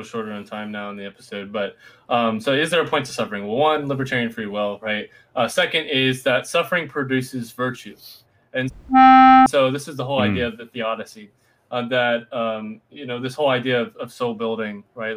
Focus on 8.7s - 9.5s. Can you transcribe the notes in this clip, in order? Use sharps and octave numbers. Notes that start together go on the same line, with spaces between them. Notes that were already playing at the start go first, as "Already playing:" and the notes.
C4